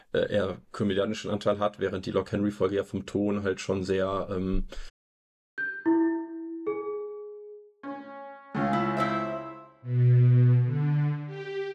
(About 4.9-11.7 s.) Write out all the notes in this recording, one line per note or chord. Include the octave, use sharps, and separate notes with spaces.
G6
E4
G#4
C#4
C#2 C#4 F4
E4
E4 C5 E5
B2
D3
G4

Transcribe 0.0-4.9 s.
äh, eher komödianischen Anteil hat, während die Lock Henry Folge ja vom Ton halt schon sehr, ähm,